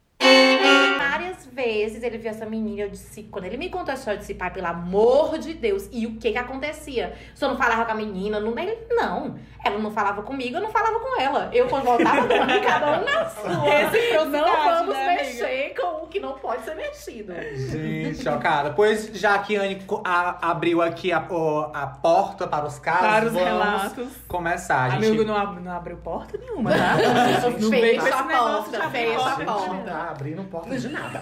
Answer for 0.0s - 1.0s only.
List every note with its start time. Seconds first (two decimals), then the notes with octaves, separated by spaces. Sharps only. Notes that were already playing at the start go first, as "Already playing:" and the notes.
0.21 C4 F#4 A4
0.61 C#4 F#4 G4 F6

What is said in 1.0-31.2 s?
várias vezes, ele via essa menina, eu disse, quando ele me contou a história, eu disse, pai, pelo amor de Deus. E o que que acontecia? Se eu não falava com a menina, não, ele, não. Ela não falava comigo, eu não falava com ela. Eu, quando voltava dormir, cada um na sua. Reciprocidade, Não vamos né, amiga? mexer com o que não pode ser mexido. Gente, chocada. Pois já que a Anne abriu aqui a, o- a porta para os casos, Para os vamos relatos. começar. A gente... Amigo, não, ab- não abriu porta nenhuma, tá? não veio com a esse negócio fecha a porta. porta. Não tá abrindo porta de nada.